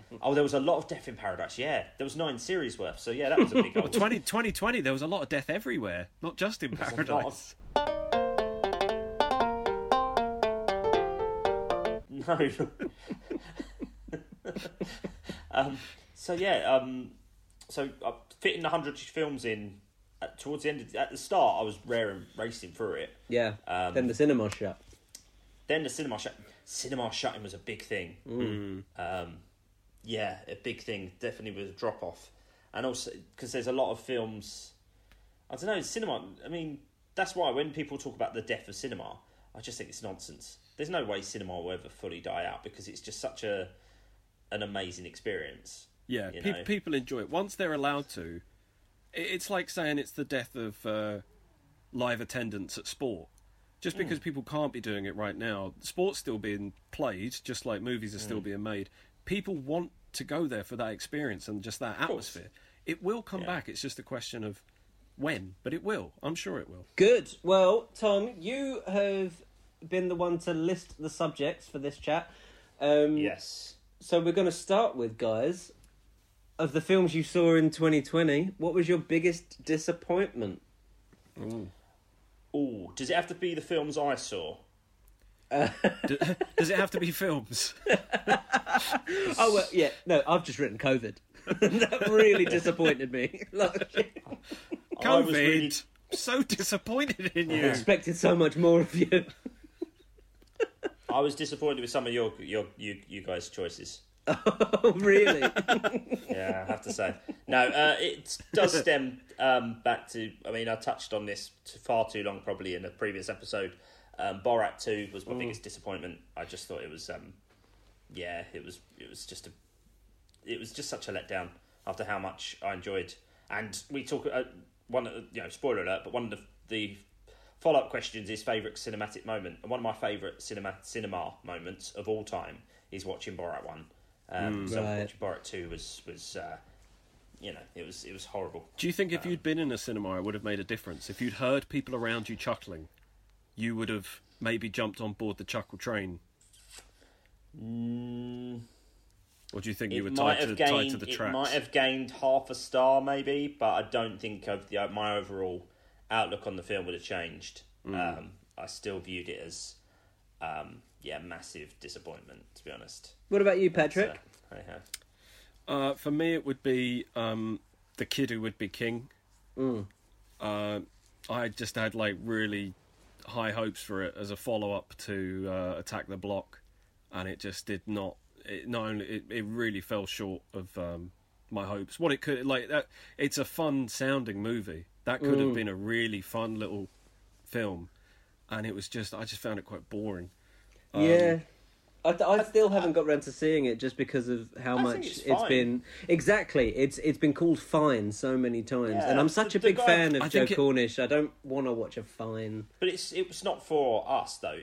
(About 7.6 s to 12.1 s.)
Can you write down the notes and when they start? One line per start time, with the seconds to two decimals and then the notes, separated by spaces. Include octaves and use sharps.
7.76 D4
7.87 D#4 D5
8.12 A#3 C5
8.38 A3
8.64 G3
8.73 F3
8.81 G3
8.89 A3
9.20 D4
9.31 C4
9.40 A#3 A#4
9.66 G3 A#4
9.92 C4
10.17 A#3
10.43 A3
10.68 G3
10.84 A4
10.93 F3 G4
11.19 A4
11.45 G3 A#4
11.70 F3 D5
11.85 A3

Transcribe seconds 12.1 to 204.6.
of- no. um, so yeah, um, so uh, fitting the hundred films in at, towards the end. Of, at the start, I was raring racing through it. Yeah. Um, then the cinema shut. Then the cinema shut. Cinema shutting was a big thing. Mm. Um, yeah, a big thing. Definitely was a drop off, and also because there's a lot of films. I don't know. Cinema. I mean, that's why when people talk about the death of cinema, I just think it's nonsense. There's no way cinema will ever fully die out because it's just such a an amazing experience. Yeah, you pe- people enjoy it once they're allowed to. It's like saying it's the death of uh, live attendance at sport. Just because people can't be doing it right now, sport's still being played, just like movies are still being made. People want to go there for that experience and just that atmosphere. It will come Yeah. back. It's just a question of when, but it will. I'm sure it will. Good. Well, Tom, you have been the one to list the subjects for this chat. Um, Yes. So we're going to start with, guys, of the films you saw in 2020, what was your biggest disappointment? Oh, does it have to be the films I saw? D- Does it have to be films? Oh, well, yeah. No, I've just written COVID. that really disappointed me. Like, COVID. really- So disappointed in you. I expected so much more of you. I was disappointed with some of your your you, you guys' choices. Oh, really? yeah, I have to say. No, uh, it does stem um, back to. I mean, I touched on this far too long, probably in a previous episode. Um, Borat Two was my biggest disappointment. I just thought it was, um, yeah, it was. It was just a. It was just such a letdown after how much I enjoyed. And we talk uh, one, you know, spoiler alert, but one of the, the follow up questions is favorite cinematic moment, and one of my favorite cinema cinema moments of all time is watching Borat One. Um, so Right. watching Borat Two was was uh, you know it was it was horrible. Do you think if you'd been in a cinema, it would have made a difference? If you'd heard people around you chuckling, you would have maybe jumped on board the chuckle train, Mm, or do you think you were might tied to, have tied to the it tracks? might have gained half a star maybe, but I don't think of the my overall outlook on the film would have changed. Mm. Um, I still viewed it as um, yeah massive disappointment to be honest. what about you, Patrick? So, anyhow. Uh, for me, it would be um, the kid who would be king. Mm. Uh, I just had like really high hopes for it as a follow up to uh, Attack the Block, and it just did not. It not only it, it really fell short of um, my hopes. What it could like that. It's a fun sounding movie. That could have Mm. been a really fun little film, and it was just I just found it quite boring. Um, yeah. I, I still haven't got round to seeing it just because of how I much think it's it's fine. been exactly it's it's been called fine so many times Yeah, and I'm such the- a big guy- fan of I Joe it- Cornish I don't want to watch a fine But it's it was not for us though.